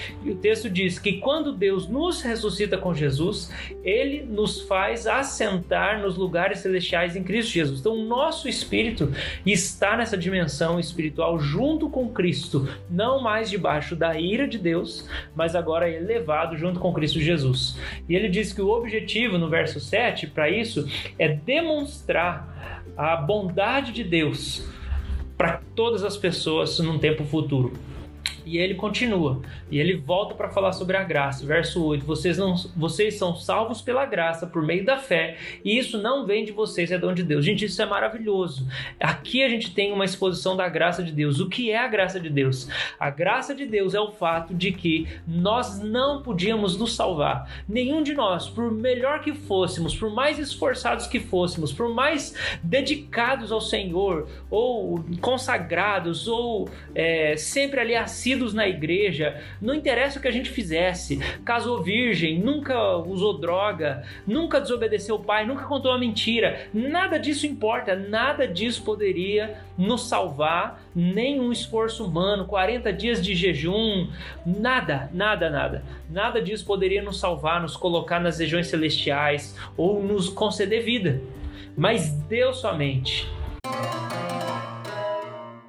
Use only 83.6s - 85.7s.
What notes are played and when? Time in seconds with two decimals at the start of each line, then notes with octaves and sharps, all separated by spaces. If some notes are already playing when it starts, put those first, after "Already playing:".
83.64 C4
83.72 A#2 C#4
83.83 F4
83.92 E4
84.10 G#3 C#4
84.13 F3
84.29 C4
84.41 E4
84.47 A#2 C#4
84.85 F3 E4
84.88 G#3
85.22 A#2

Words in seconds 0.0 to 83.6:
E o texto diz que quando Deus nos ressuscita com Jesus, ele nos faz assentar nos lugares celestiais em Cristo Jesus. Então, o nosso espírito está nessa dimensão espiritual junto com Cristo, não mais debaixo da ira de Deus, mas agora elevado junto com Cristo Jesus. E ele diz que o objetivo no verso 7 para isso é demonstrar a bondade de Deus para todas as pessoas num tempo futuro. E ele continua, e ele volta para falar sobre a graça. Verso 8: vocês, não, vocês são salvos pela graça, por meio da fé, e isso não vem de vocês, é dom de Deus. Gente, isso é maravilhoso. Aqui a gente tem uma exposição da graça de Deus. O que é a graça de Deus? A graça de Deus é o fato de que nós não podíamos nos salvar. Nenhum de nós, por melhor que fôssemos, por mais esforçados que fôssemos, por mais dedicados ao Senhor, ou consagrados, ou é, sempre ali acima na igreja, não interessa o que a gente fizesse, casou virgem, nunca usou droga, nunca desobedeceu o pai, nunca contou uma mentira, nada disso importa, nada disso poderia nos salvar, nem um esforço humano, 40 dias de jejum, nada, nada, nada. Nada disso poderia nos salvar, nos colocar nas regiões celestiais ou nos conceder vida. Mas Deus somente